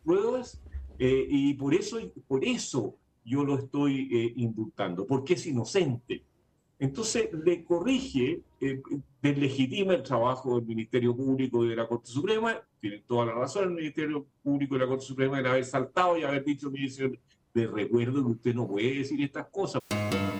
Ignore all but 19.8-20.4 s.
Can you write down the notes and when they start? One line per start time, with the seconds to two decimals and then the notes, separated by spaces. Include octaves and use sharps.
19.91 G#2
20.12 G2